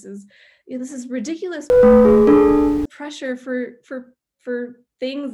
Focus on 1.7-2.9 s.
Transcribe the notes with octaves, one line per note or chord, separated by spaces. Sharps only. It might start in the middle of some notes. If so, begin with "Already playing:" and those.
Already playing: B4
A3
G#4
D4 A4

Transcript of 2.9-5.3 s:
pressure for for for things